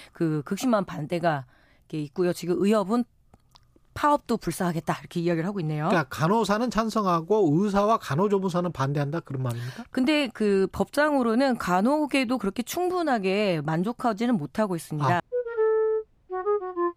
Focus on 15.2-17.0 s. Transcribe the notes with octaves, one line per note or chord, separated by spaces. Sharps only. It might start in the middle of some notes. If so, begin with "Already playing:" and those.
B4
A#4
A4
F#4
G#4
F#4
F4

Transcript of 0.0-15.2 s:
그 극심한 반대가 게 있고요. 지금 의협은 파업도 불사하겠다 이렇게 이야기를 하고 있네요. 그러니까 간호사는 찬성하고 의사와 간호조무사는 반대한다 그런 말입니까? 근데 그 법상으로는 간호계도 그렇게 충분하게 만족하지는 못하고 있습니다.